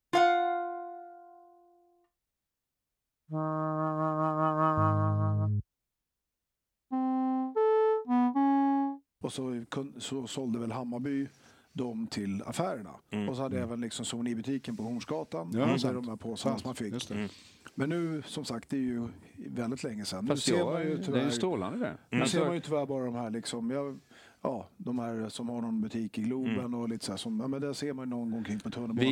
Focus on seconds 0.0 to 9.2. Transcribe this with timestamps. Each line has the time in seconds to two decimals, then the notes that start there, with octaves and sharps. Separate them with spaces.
0.13 F4 F5 F#5
3.29 D#3
4.77 G#2
6.92 C4
7.56 A4
8.07 B3
8.36 C#4